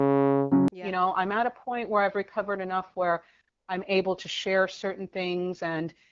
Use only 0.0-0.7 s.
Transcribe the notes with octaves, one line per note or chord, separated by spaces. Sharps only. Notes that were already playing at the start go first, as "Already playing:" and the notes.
Already playing: C#3
C#3 F#3 C#4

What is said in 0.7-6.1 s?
Yeah. You know, I'm at a point where I've recovered enough where I'm able to share certain things and